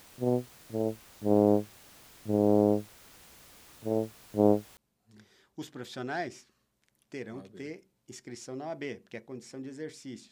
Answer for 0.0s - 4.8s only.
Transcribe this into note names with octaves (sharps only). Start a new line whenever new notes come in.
B2
A2
G#2
G#2
A2
G#2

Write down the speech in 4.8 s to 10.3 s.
hum. os profissionais terão que ter inscrição na OAB, porque é condição de exercício.